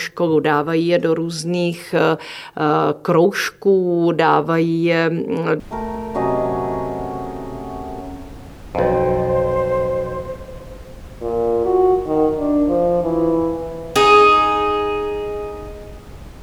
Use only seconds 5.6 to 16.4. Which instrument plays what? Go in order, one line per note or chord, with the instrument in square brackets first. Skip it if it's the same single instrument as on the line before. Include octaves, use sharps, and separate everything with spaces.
[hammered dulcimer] A3 A4 A#4 G5
C3 F#3 C#4 D#5
[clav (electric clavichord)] B1 F2 [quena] C5
[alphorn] A#2
F#4
D#3
D4
F3
E3
[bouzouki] D#4 G#4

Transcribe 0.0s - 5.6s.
školu, dávají je do různých uh, kroužků, dávají je,